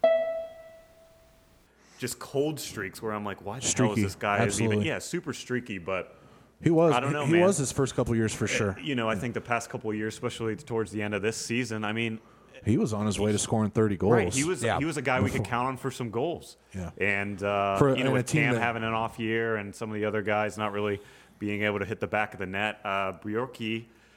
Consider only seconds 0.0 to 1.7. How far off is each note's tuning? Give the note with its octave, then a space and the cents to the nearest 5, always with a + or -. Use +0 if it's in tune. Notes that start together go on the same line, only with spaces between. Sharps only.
E5 -10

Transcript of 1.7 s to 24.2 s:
just cold streaks where I'm like, why the hell is this guy is even? Yeah, super streaky, but. He was. I don't know, he man. was his first couple years for eh, sure. You know, I think the past couple of years, especially towards the end of this season, I mean, He was on his way to scoring 30 goals. Right. He was Yeah. he was a guy we could count on for some goals. Yeah. And uh, For- you know, and a with team Cam that- having an off year and some of the other guys not really being able to hit the back of the net, uh, Bjorky,